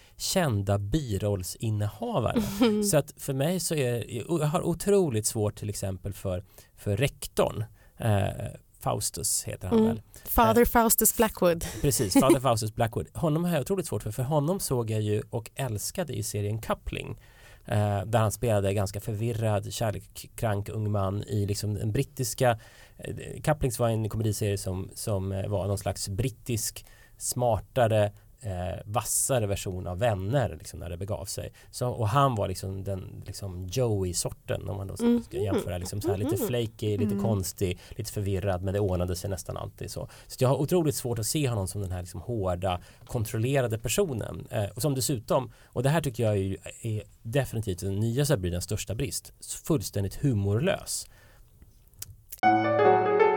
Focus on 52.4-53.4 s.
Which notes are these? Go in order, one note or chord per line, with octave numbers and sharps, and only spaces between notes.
A2 F#5
D5
G#4
F#3 F#4
G#4
A4